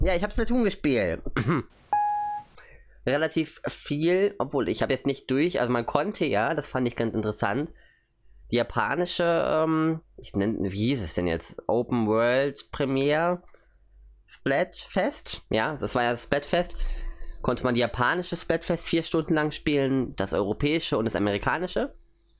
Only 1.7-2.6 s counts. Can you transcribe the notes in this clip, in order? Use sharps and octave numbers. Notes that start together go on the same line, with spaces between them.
G#5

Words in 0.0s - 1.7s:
Ja, ich habe Splatoon gespielt.